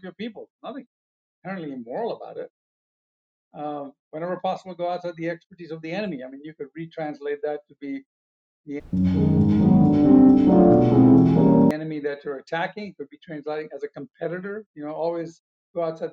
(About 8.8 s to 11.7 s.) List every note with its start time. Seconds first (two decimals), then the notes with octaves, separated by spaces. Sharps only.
8.93 F#2
9.14 D#3 G#3
9.37 G#2
9.58 D#3 F#3 B3
9.81 D3
10.03 G3 C4
10.25 D3
10.47 F#3 A3 D4 F4
10.70 B2
10.92 G#3 C4 E4 G#4
11.13 E3
11.35 G3 A#3 C#4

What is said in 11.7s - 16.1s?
enemy that you're attacking. It could be translating as a competitor. You know, always go outside